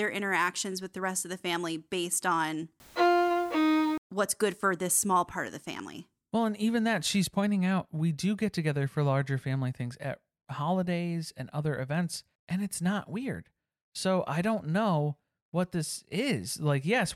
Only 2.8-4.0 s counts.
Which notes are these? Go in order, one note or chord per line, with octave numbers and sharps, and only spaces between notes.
F4
D#4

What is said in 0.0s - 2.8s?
their interactions with the rest of the family based on